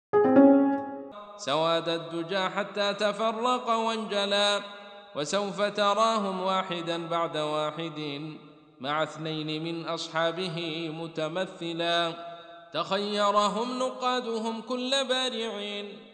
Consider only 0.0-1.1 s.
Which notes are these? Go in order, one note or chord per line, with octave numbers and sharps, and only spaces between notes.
G#4
C4
C#4